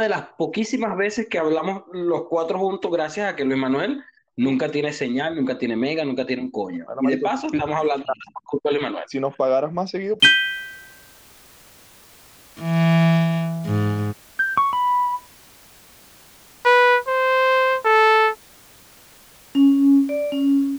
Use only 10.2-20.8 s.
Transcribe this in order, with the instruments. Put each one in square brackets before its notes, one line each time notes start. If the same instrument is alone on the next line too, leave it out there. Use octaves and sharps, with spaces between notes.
[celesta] G6 B6 D#7 G7
[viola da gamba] E3
G#2
[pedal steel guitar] G6
C#6
B5
[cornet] B4
C5
A4
[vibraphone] C#4
D5
C#4